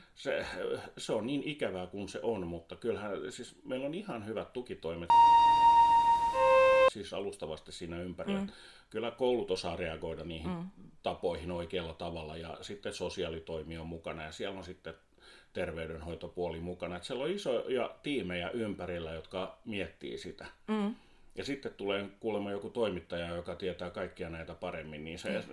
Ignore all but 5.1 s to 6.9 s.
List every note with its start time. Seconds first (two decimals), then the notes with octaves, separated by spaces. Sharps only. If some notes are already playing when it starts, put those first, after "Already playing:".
Already playing: A#5
6.37 C5